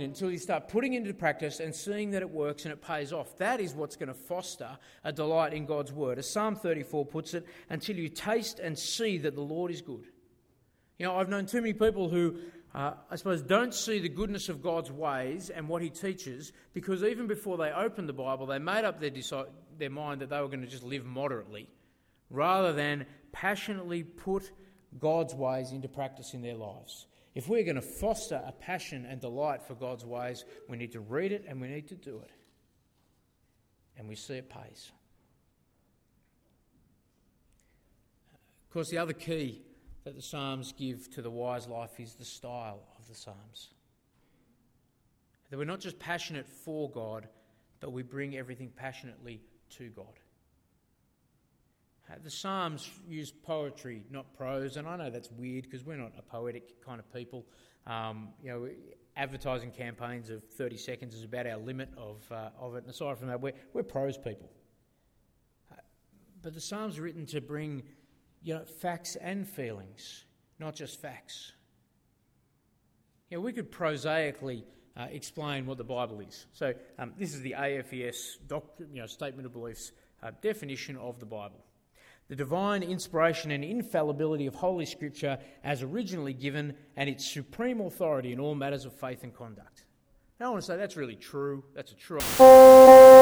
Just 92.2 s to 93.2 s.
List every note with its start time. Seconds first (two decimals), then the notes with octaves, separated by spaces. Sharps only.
92.40 C4
92.87 C4